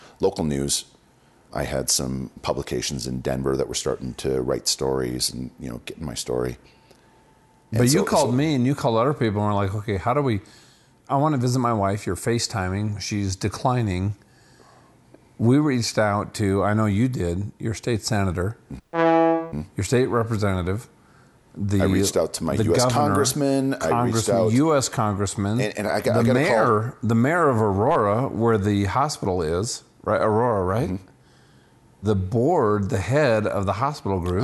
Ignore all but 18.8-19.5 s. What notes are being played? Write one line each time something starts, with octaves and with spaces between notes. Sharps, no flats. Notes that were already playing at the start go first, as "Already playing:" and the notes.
E3